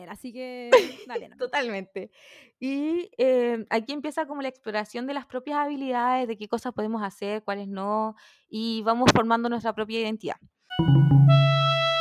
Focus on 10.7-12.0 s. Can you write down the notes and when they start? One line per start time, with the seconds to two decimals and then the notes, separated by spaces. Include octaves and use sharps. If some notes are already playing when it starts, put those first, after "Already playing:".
Already playing: F#5
10.79 E3
10.88 C#3
10.95 E3
11.11 C#3
11.27 E5